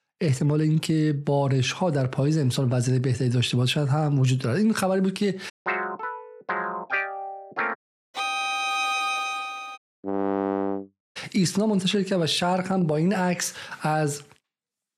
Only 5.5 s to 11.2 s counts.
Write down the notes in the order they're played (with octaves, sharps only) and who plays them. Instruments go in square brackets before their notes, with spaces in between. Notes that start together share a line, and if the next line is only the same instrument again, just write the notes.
[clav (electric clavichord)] F#3 G#3 F4 F#4 C5 E5
A4 B4
F3 F#3 G#3
G4 D5 D#5 F5 G5 G#5
A3 A#3 C4 C#4 F4
[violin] G5 D#6
[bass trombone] G2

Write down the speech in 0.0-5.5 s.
احتمال اینکه بارش ها در پاییز امسال وضعیت بهتری داشته باشد هم وجود دارد. این خبری بود که